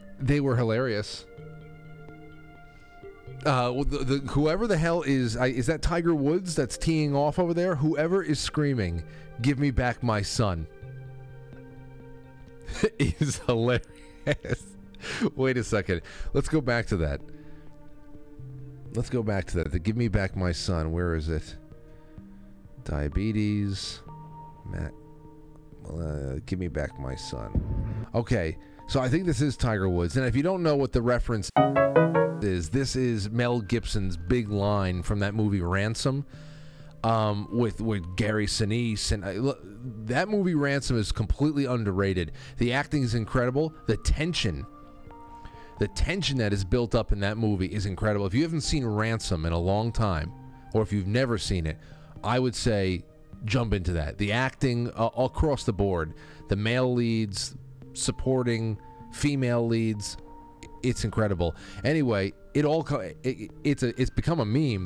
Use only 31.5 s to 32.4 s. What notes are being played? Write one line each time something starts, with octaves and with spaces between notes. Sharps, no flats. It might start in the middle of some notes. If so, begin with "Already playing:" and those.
C#3 D#5 F#5
C#5 E5
E3 B4 D#5
A#4 C#5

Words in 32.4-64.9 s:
is, this is Mel Gibson's big line from that movie Ransom, um, with with Gary Sinise, and uh, look, that movie Ransom is completely underrated. The acting is incredible. The tension, the tension that is built up in that movie is incredible. If you haven't seen Ransom in a long time, or if you've never seen it, I would say jump into that. The acting uh, across the board, the male leads, supporting female leads, it's incredible. Anyway, it all it, it's a it's become a meme.